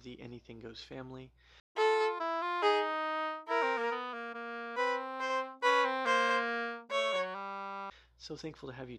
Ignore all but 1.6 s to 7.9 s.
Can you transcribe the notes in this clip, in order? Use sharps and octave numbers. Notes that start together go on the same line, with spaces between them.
F4 A4
E4
F4
D#4 G#4
E4 A#4
C4
A#3
B3
A#3
A#3
C4 B4
C5
C#4 B4
C4
A#3 C5
A3 C#5
F#3
G3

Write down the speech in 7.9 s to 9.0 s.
So thankful to have you